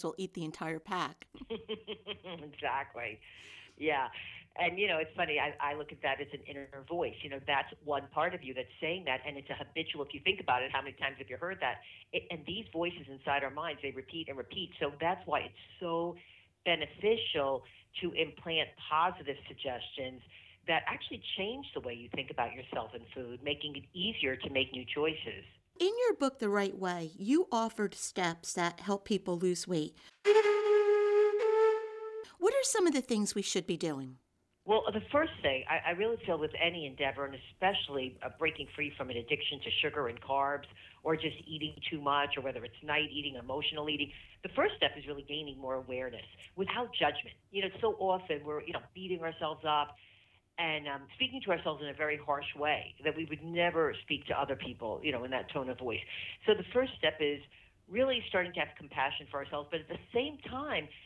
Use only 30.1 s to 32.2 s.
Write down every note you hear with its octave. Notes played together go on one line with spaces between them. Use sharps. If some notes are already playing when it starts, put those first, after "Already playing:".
G#4
A4
G#4
G#4
B4
A4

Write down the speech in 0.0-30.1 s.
well eat the entire pack. exactly. Yeah. And, you know, it's funny, I, I look at that as an inner voice. You know, that's one part of you that's saying that, and it's a habitual, if you think about it, how many times have you heard that? It, and these voices inside our minds, they repeat and repeat. So that's why it's so beneficial to implant positive suggestions that actually change the way you think about yourself and food, making it easier to make new choices. In your book, The Right Weigh, you offered steps that help people lose weight.